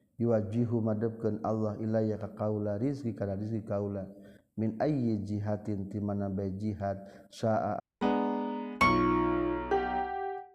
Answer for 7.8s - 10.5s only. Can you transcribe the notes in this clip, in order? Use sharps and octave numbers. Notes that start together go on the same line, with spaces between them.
G#3 B3 D4 A#5
B1 D#4 F4 C#6
G4 F#5